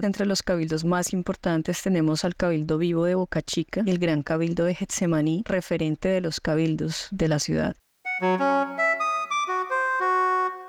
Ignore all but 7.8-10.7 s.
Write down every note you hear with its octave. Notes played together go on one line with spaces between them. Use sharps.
F#5
F#3
C#4
E5
D#6
D6
F#4
C5
F#4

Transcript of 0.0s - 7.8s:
Entre los cabildos más importantes tenemos al Cabildo Vivo de Boca Chica y el Gran Cabildo de Getsemaní, referente de los cabildos de la ciudad.